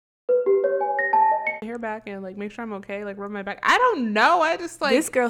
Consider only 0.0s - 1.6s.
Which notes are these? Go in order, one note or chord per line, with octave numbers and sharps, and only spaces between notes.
B4
G4
C#5
G#5
A#6
A5
D#5
C#7